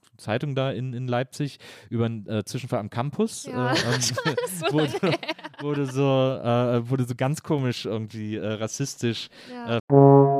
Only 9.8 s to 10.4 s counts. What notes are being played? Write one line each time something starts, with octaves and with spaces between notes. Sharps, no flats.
C#3